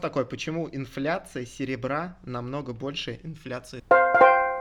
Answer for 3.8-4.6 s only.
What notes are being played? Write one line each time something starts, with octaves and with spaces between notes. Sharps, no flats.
C5 F5
F5
C5 G5